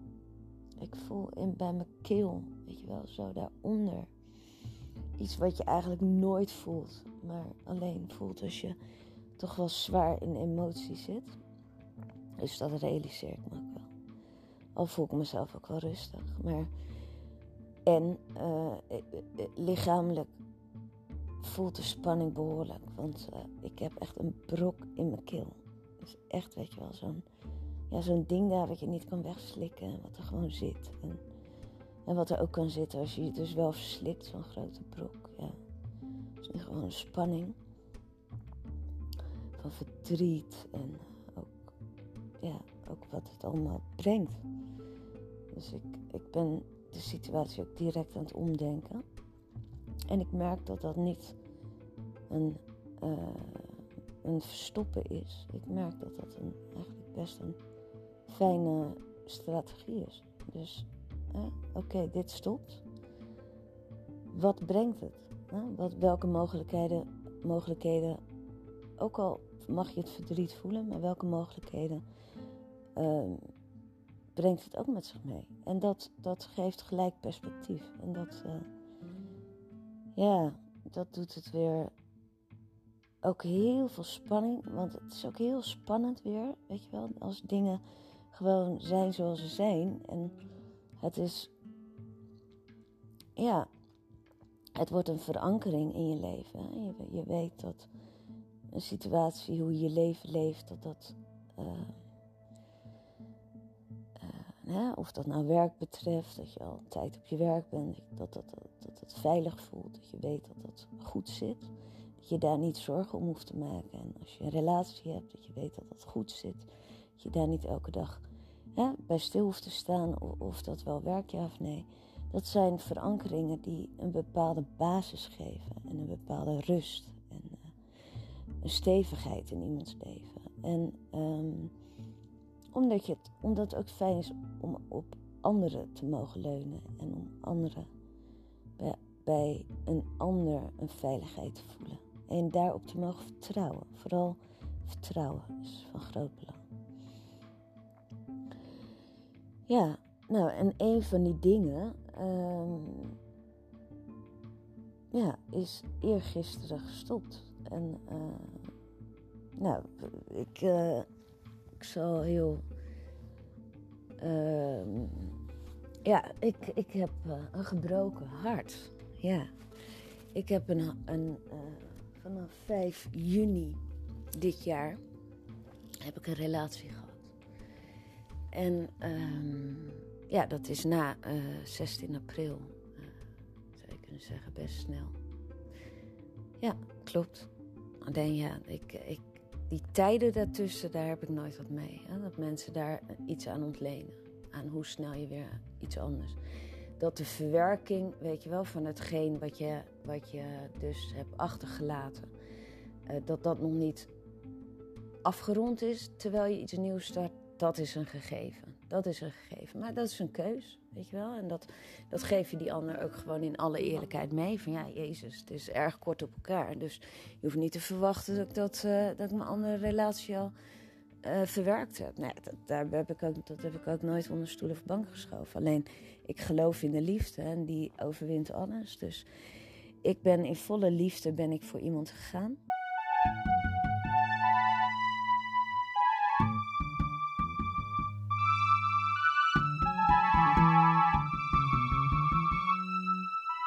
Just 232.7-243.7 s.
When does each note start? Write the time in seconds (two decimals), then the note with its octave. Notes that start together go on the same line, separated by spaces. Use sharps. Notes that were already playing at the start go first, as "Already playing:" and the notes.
Already playing: F#5
232.97 A5
233.12 G#5
233.25 A2 F#5
233.45 F#2
233.64 F#2
233.84 G#2
234.04 A2 A5
234.43 B5
234.83 B5
235.95 G#5
236.06 A5
236.18 B5
236.29 C#6
236.40 A2 D6
236.80 D3
236.99 D3
237.39 E2
237.59 F#2
237.78 G#2
237.99 G#2
238.30 D6
238.38 E6
238.77 D6
239.16 F#6
239.47 F#6
239.56 D3 E6
239.82 F#3 G#5
239.98 A5
240.09 F#3 B5
240.23 C#6
240.34 E3 D6
240.46 D3
240.57 E3
241.13 D3 D6
241.25 E6
241.33 D3
241.39 D6
241.53 C#3 C#6
241.73 B2
241.92 C#3
242.12 D3
242.32 E3
242.51 F#3 C#6
242.62 D6
242.71 E6
243.49 B5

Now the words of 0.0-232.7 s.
ik voel in, bij mijn keel, weet je wel, zo daaronder. Iets wat je eigenlijk nooit voelt, maar alleen voelt als je toch wel zwaar in emotie zit. Dus dat realiseer ik me ook wel. Al voel ik mezelf ook wel rustig. Maar en uh, lichamelijk voelt de spanning behoorlijk. Want uh, ik heb echt een brok in mijn keel. Dus echt, weet je wel, zo'n ja, zo'n ding daar wat je niet kan wegslikken. Wat er gewoon zit. En, en wat er ook kan zitten als je het dus wel verslikt, zo'n grote brok. Ja. Is gewoon een spanning. Van verdriet en ook, ja, ook wat het allemaal brengt. Dus ik, ik ben de situatie ook direct aan het omdenken. En ik merk dat dat niet een, uh, een verstoppen is. Ik merk dat dat een, eigenlijk best een fijne strategie is. Dus, oké, dit stopt. Wat brengt het? Wat, welke mogelijkheden, mogelijkheden, ook al mag je het verdriet voelen, maar welke mogelijkheden uh, brengt het ook met zich mee? En dat, dat geeft gelijk perspectief. En dat, uh, ja, dat doet het weer ook heel veel spanning. Want het is ook heel spannend weer, weet je wel, als dingen gewoon zijn zoals ze zijn. En het is, ja, het wordt een verankering in je leven. Je, je weet dat een situatie, hoe je je leven leeft, dat dat. Uh, uh, of dat nou werk betreft, dat je al tijd op je werk bent, dat dat, dat, dat het veilig voelt, dat je weet dat dat goed zit. Dat je daar niet zorgen om hoeft te maken. En als je een relatie hebt, dat je weet dat dat goed zit je daar niet elke dag hè, bij stil hoeft te staan of, of dat wel werkt, ja of nee. Dat zijn verankeringen die een bepaalde basis geven en een bepaalde rust en uh, een stevigheid in iemands leven. En ehm, omdat, je het, omdat het ook fijn is om op anderen te mogen leunen en om anderen bij een ander een veiligheid te voelen. En daarop te mogen vertrouwen. Vooral vertrouwen is van groot belang. Ja, nou, en een van die dingen um, ja, is eergisteren gestopt. En uh, nou, ik, uh, ik zal heel. Uh, ja, ik, ik heb uh, een gebroken hart. Ja, ik heb een, een vanaf 5 juni dit jaar heb ik een relatie gehad. En um, ja, dat is na 16 april, zou je kunnen zeggen, best snel. Ja, klopt. Alleen ja, ik, ik, die tijden daartussen, daar heb ik nooit wat mee. Hè? Dat mensen daar iets aan ontlenen. Aan hoe snel je weer iets anders. Dat de verwerking, weet je wel, van hetgeen wat je, wat je dus hebt achtergelaten. Uh, dat dat nog niet afgerond is terwijl je iets nieuws start. Dat is een gegeven. Dat is een gegeven. Maar dat is een keus, weet je wel. En dat, dat geef je die ander ook gewoon in alle eerlijkheid mee. Van ja, Jezus, het is erg kort op elkaar. Dus je hoeft niet te verwachten dat ik, dat, uh, dat mijn andere relatie al uh, verwerkt heb. Nee, dat, daar heb ik ook, dat heb ik ook nooit onder stoel of bank geschoven. Alleen, ik geloof in de liefde en die overwint alles. Dus ik ben in volle liefde ben ik voor iemand gegaan.